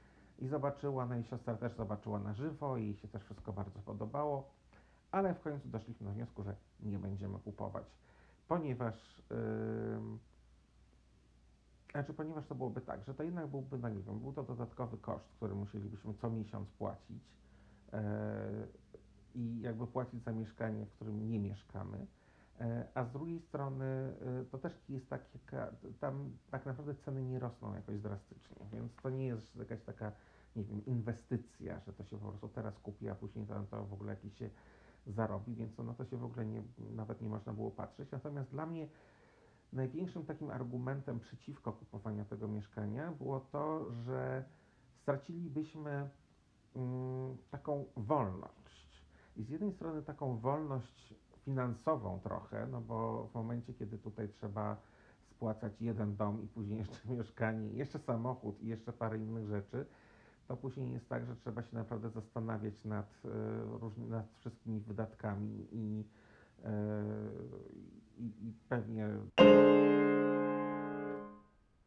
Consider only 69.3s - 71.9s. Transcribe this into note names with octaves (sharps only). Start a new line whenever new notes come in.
D3 G#3 C5 F7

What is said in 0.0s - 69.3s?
i zobaczyła, no i siostra też zobaczyła na żywo i się też wszystko bardzo podobało, ale w końcu doszliśmy do wniosku, że nie będziemy kupować, ponieważ yy, znaczy, ponieważ to byłoby tak, że to jednak byłby, no nie wiem, był to dodatkowy koszt, który musielibyśmy co miesiąc płacić. Yy, jakby płacić za mieszkanie, w którym nie mieszkamy. E, a z drugiej strony e, to też jest tak, tam tak naprawdę ceny nie rosną jakoś drastycznie, więc to nie jest jakaś taka nie wiem, inwestycja, że to się po prostu teraz kupi, a później to, to w ogóle jakiś się zarobi, więc na to się w ogóle nie, nawet nie można było patrzeć. Natomiast dla mnie największym takim argumentem przeciwko kupowaniu tego mieszkania było to, że stracilibyśmy mm, taką wolność. I z jednej strony taką wolność finansową trochę, no bo w momencie, kiedy tutaj trzeba spłacać jeden dom i później jeszcze mieszkanie, jeszcze samochód i jeszcze parę innych rzeczy, to później jest tak, że trzeba się naprawdę zastanawiać nad, y, nad wszystkimi wydatkami i, y, i, i pewnie